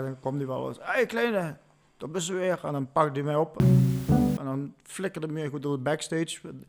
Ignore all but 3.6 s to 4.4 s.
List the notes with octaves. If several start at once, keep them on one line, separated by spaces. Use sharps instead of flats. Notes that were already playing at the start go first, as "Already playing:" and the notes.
Already playing: D2 C3 F#3
D2 D3 G3 B3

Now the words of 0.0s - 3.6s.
Dan kwam hij wel eens. Hé hey, kleine, dat je weer. En dan pakte hij mij op.